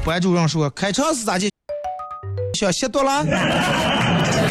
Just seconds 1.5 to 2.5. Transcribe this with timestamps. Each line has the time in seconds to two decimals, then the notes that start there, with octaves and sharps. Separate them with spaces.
1.69 D5
1.84 F#5
1.99 D#6
2.11 D#6
2.23 G2
2.38 B4